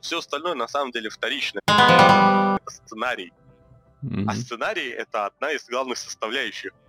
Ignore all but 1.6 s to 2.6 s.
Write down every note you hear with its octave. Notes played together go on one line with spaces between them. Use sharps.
G#3
B3
F3
G3
G3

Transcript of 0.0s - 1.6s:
Все остальное на самом деле вторично.